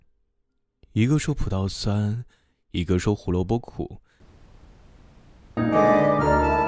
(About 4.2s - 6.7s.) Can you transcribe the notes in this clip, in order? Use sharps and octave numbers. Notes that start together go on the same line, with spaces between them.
A#2 D#4
D3 G#3 B4 D5 D#5 D6
D2 A4 A#4 D5 F6
E4 A5 B5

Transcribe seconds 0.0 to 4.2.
一个说葡萄酸，一个说胡萝卜苦，